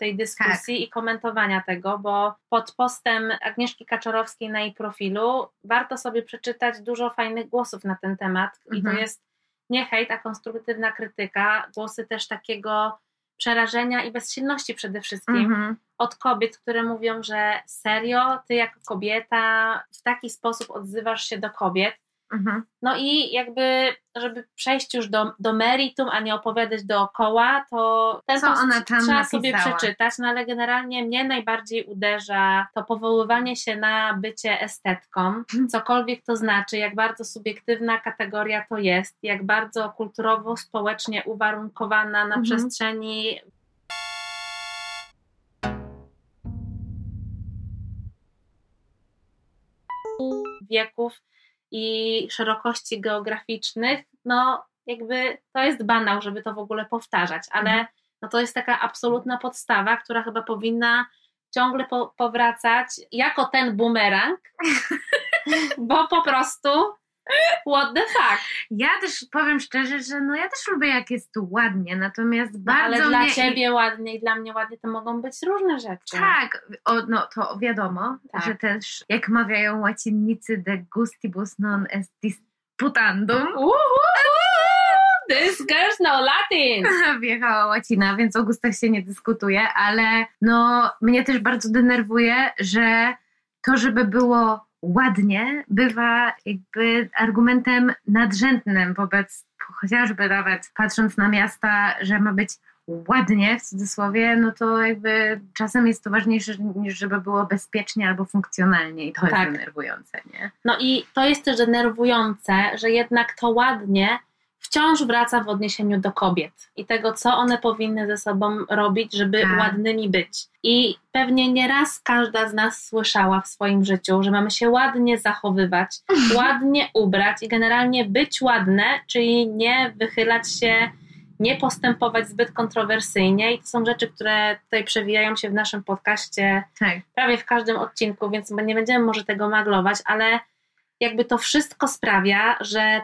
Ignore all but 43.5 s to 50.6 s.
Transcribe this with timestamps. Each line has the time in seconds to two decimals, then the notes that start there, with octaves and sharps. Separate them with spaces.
43.90 F5 A5 C#6
45.63 C#2 B2 G#3 F#5
46.45 E1 A1 G2 A#3
49.90 B5
50.05 A4
50.19 C4
50.31 G#4
50.45 E6